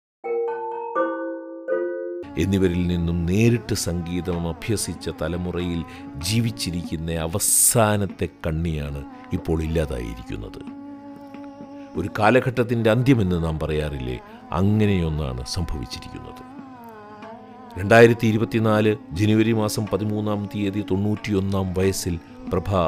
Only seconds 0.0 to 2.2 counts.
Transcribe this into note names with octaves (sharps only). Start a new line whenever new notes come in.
F4 A#4 G5
A5
A#5
E4 G4 C5 D6
F4 A4 C5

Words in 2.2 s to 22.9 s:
എന്നിവരിൽ നിന്നും നേരിട്ട് സംഗീതം അഭ്യസിച്ച തലമുറയിൽ ജീവിച്ചിരിക്കുന്ന അവസാനത്തെ കണ്ണിയാണ് ഇപ്പോൾ ഇല്ലാതായിരിക്കുന്നത്. ഒരു കാലഘട്ടത്തിന്റെ അന്ത്യമെന്ന് നാം പറയാറില്ലേ? അങ്ങനെയൊന്നാണ് സംഭവിച്ചിരിക്കുന്നത്. രണ്ടായിരത്തി ഇരുപത്തിനാല് ജനുവരി മാസം പതിമൂന്നാം തീയതി തൊണ്ണൂറ്റിയൊന്നാം വയസ്സിൽ പ്രഭ